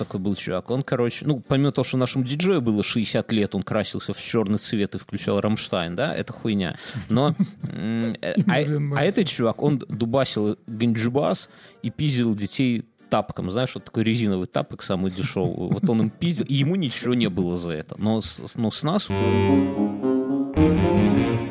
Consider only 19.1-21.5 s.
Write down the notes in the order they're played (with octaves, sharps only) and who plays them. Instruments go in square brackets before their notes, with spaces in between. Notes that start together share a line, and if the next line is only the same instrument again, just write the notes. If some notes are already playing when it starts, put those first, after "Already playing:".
Already playing: [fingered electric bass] G2
[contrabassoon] A#2
C#3
G#2
C3
C#3
[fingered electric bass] F2 [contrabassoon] D#3
[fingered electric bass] G2
[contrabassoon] F3
[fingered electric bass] G#2
[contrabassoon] C#3
[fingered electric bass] A#2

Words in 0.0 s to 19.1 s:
такой был чувак, он, короче, ну, помимо того, что нашему диджею было 60 лет, он красился в черный цвет и включал Рамштайн, да, это хуйня. Но, э, а, а этот чувак, он дубасил ганджибас и пиздил детей тапком, знаешь, вот такой резиновый тапок самый дешевый. Вот он им пиздил, и ему ничего не было за это. Но с, но с нас